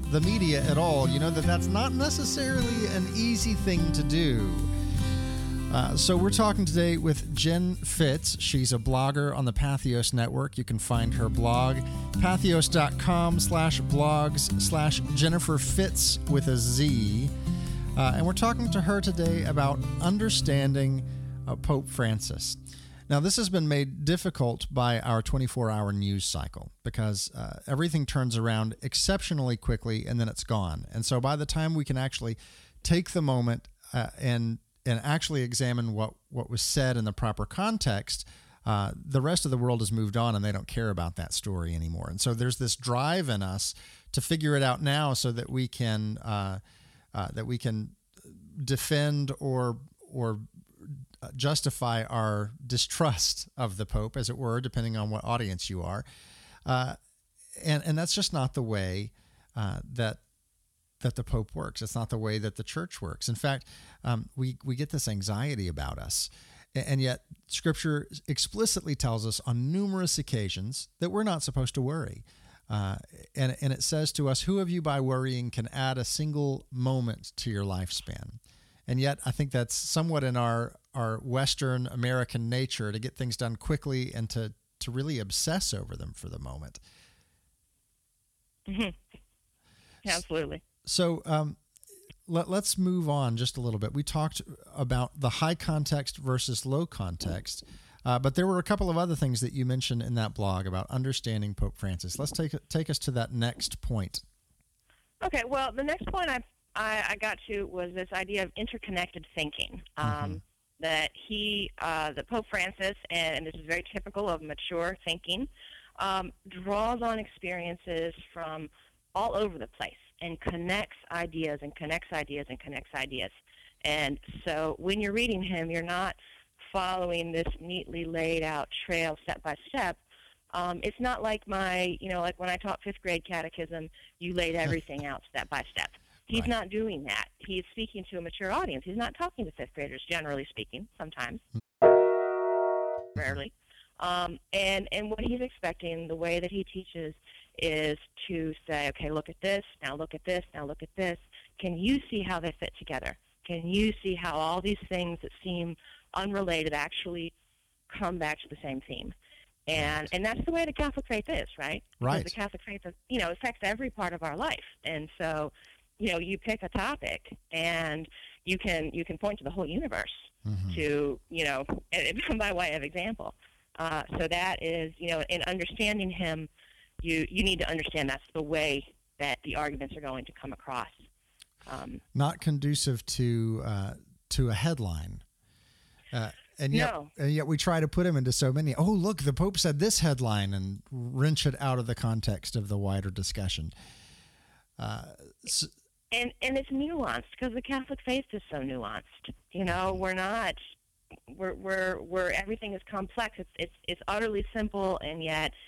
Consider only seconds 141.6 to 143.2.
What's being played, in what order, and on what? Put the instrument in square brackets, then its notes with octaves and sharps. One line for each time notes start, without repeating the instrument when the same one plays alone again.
[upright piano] F#4 A#4 D#5 E5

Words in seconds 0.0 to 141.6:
the media at all, you know that that's not necessarily an easy thing to do. Uh, so we're talking today with Jen Fitz. She's a blogger on the Pathos Network. You can find her blog, pathos.com slash blogs slash Jennifer Fitz with a Z. Uh, and we're talking to her today about understanding uh, Pope Francis. Now, this has been made difficult by our 24 hour news cycle because uh, everything turns around exceptionally quickly and then it's gone. And so by the time we can actually take the moment uh, and and actually examine what, what was said in the proper context, uh, the rest of the world has moved on and they don't care about that story anymore. And so there's this drive in us to figure it out now so that we can uh, uh, that we can defend or or justify our distrust of the Pope, as it were, depending on what audience you are, uh, and and that's just not the way uh, that that the Pope works. It's not the way that the Church works. In fact, um, we we get this anxiety about us, and yet Scripture explicitly tells us on numerous occasions that we're not supposed to worry. Uh, and, and it says to us, Who of you by worrying can add a single moment to your lifespan? And yet, I think that's somewhat in our, our Western American nature to get things done quickly and to, to really obsess over them for the moment. Absolutely. So um, let, us move on just a little bit. We talked about the high context versus low context, uh, but there were a couple of other things that you mentioned in that blog about understanding Pope Francis. Let's take take us to that next point. Okay, well, the next point I I, I got to was this idea of interconnected thinking. Um, Mm-hmm. That he, uh, that Pope Francis, and, this is very typical of mature thinking, um, draws on experiences from all over the place and connects ideas and connects ideas and connects ideas. And so when you're reading him, you're not following this neatly laid out trail step by step. Um, it's not like my, you know, like when I taught fifth grade catechism, you laid everything out step by step. He's Right. not doing that. He's speaking to a mature audience. He's not talking to fifth graders, generally speaking, sometimes, Mhm.